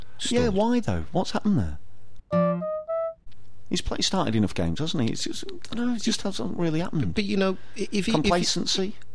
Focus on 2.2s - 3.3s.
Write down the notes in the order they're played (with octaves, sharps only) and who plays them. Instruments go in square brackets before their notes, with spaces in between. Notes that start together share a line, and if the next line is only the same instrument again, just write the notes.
[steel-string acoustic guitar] F3 [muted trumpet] D5
[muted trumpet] D#5
E5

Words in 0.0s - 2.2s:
Stalled. Yeah, why though? What's happened there?